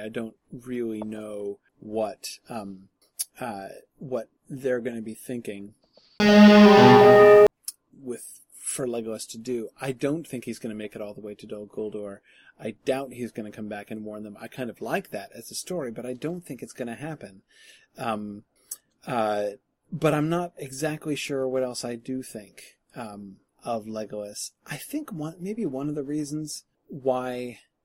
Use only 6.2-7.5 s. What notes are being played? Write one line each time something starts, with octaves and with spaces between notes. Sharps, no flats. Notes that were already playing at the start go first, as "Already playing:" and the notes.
Already playing: G#3
D#5
G#4
G3 G5
B2
G#4
D#5
G#4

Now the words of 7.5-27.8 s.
with for Legolas to do. I don't think he's going to make it all the way to Dol Guldur. I doubt he's going to come back and warn them. I kind of like that as a story, but I don't think it's going to happen. Um, uh, but I'm not exactly sure what else I do think um, of Legolas. I think one, maybe one of the reasons why